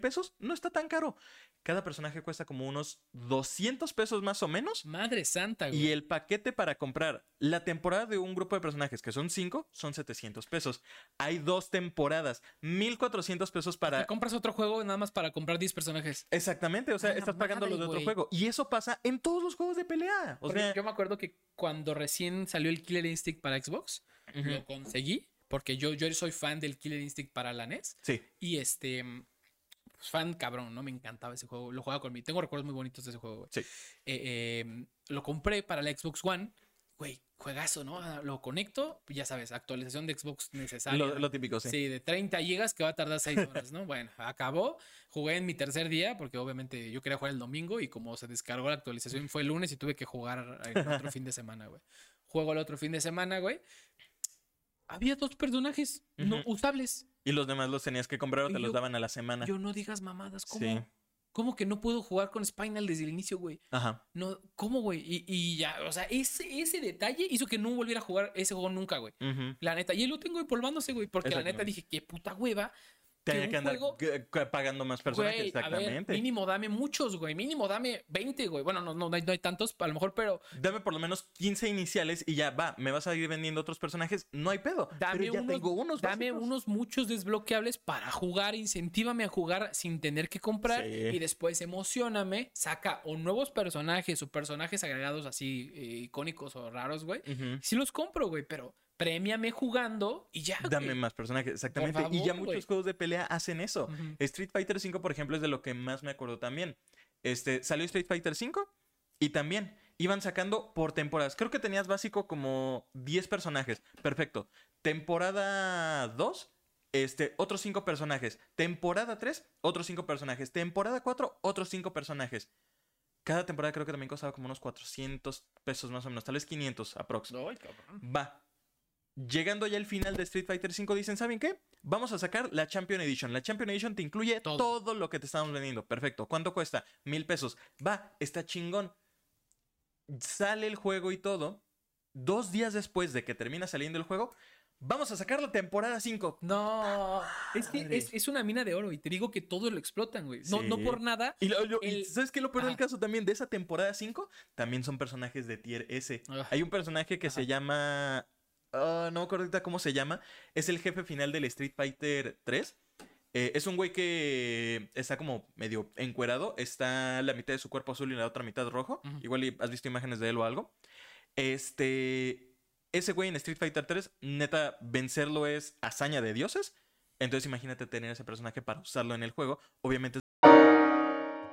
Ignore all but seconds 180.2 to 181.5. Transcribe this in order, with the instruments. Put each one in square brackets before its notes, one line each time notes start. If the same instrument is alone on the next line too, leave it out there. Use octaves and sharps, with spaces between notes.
[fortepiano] C#4 D#4 A#4 D5 F#5 A#5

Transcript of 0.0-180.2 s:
pesos? No está tan caro. Cada personaje cuesta como unos 200 pesos más o menos. Madre santa, güey. Y el paquete para comprar la temporada de un grupo de personajes, que son 5, son 700 pesos. Hay dos temporadas, 1400 pesos para... Te compras otro juego nada más para comprar 10 personajes. Exactamente, o sea, estás pagando lo de otro juego. Y eso pasa en todos los juegos de pelea. O Porque sea, yo me acuerdo que cuando recién salió el Killer Instinct para Xbox, Lo conseguí. Porque yo, yo soy fan del Killer Instinct para la NES. sí. Y este. Pues fan cabrón, ¿no? Me encantaba ese juego. Lo jugaba con mi. Tengo recuerdos muy bonitos de ese juego, güey. Sí. Eh, eh, lo compré para la Xbox One. Güey, juegazo, ¿no? Ah, Lo conecto, ya sabes, actualización de Xbox necesaria. Lo, lo típico, sí. Sí, de 30 gigas que va a tardar 6 horas, ¿no? Bueno, acabó. Jugué en mi tercer día porque obviamente yo quería jugar el domingo y como se descargó la actualización fue el lunes y tuve que jugar el otro fin de semana, güey. Juego el otro fin de semana, güey. Había dos personajes no usables. Y los demás los tenías que comprar o te los yo- daban a la semana. Yo no digas mamadas, ¿cómo? Sí. ¿Cómo que no puedo jugar con Spinal desde el inicio, güey? Ajá. No, ¿cómo, güey? Y, y ya, o sea, ese, ese detalle hizo que no volviera a jugar ese juego nunca, güey. La neta, y él lo tengo empolvándose, güey, porque la neta dije, qué puta hueva. Tenía que andar juego- pagando más a ver, exactamente. mínimo dame muchos, güey. Mínimo dame 20, güey. Bueno, no, no, no hay, no hay tantos, a lo mejor, pero Dame por lo menos 15 iniciales y ya va, me vas a ir vendiendo otros personajes, no hay pedo. dame pero ya unos, tengo unos dame básicos. unos muchos desbloqueables para jugar. Incentívame a jugar sin tener que comprar. Sí. Y después emocioname. Saca o nuevos personajes o personajes agregados así eh, icónicos o raros, güey. Sí los compro, güey, pero premiame jugando y ya. Dame güey. más personajes, exactamente. Y ya muchos güey. juegos de pelea hacen eso. Street Fighter V, por ejemplo, es de lo que más me acuerdo también. Este, salió Street Fighter V y también iban sacando por temporadas. Creo que tenías básico como 10 personajes. Perfecto. Temporada 2, este, otros 5 personajes. Temporada 3, otros 5 personajes. Temporada 4, otros 5 personajes. Cada temporada creo que también costaba como unos 400 pesos más o menos, tal vez 500 aprox. Cabrón. Va. Llegando ya al final de Street Fighter V, dicen, ¿saben qué? Vamos a sacar la Champion Edition. La Champion Edition te incluye Todo. todo, lo que te estamos vendiendo. Perfecto. ¿Cuánto cuesta? Mil pesos. Va, está chingón. Sale el juego y todo. Dos días después de que termina saliendo el juego, Vamos a sacar la temporada 5. No, es que es, es una mina de oro y te digo que todos lo explotan, güey. No, Sí. no por nada. Y, lo- lo- y El- ¿sabes qué? Lo peor del caso también de esa temporada 5 también son personajes de tier S. Ah. Hay un personaje que se llama. Ah, no me acuerdo ahorita cómo se llama. Es el jefe final del Street Fighter 3. Eh, es un güey que está como medio encuerado. Está la mitad de su cuerpo azul y la otra mitad rojo. Ujú. Igual y has visto imágenes de él o algo. Este. Ese güey en Street Fighter 3, neta, vencerlo es hazaña de dioses. Entonces imagínate tener ese personaje para usarlo en el juego. Obviamente